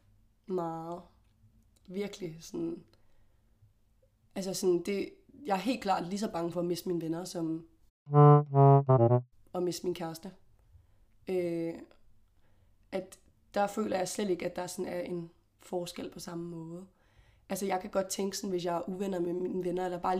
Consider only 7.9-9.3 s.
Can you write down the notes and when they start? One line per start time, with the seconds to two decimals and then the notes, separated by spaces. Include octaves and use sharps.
8.09 D3
8.49 C#3
8.89 C3
8.98 A#2
9.09 B2